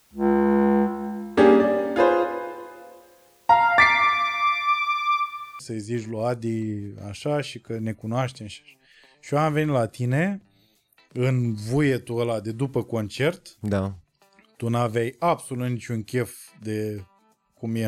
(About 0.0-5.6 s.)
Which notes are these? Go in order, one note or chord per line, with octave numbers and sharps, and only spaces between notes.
C#2
G3 A#3 C#4 D4 G4 G#4
D5
F4 G#4 B4 C5
F5 A#5
D6 A6 B6 C7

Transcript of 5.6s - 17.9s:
să-i zici lui Adi așa și că ne cunoaștem și așa. Și eu am venit la tine în vuietul ăla de după concert, Da. tu n-aveai absolut niciun chef de cum e